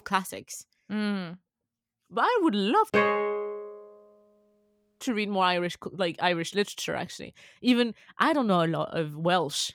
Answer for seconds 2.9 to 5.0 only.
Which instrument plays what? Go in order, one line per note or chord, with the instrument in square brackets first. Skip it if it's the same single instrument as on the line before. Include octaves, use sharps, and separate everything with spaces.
[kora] G#3 C5 C#5 D#5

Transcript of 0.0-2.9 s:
classics. Mm. But I would love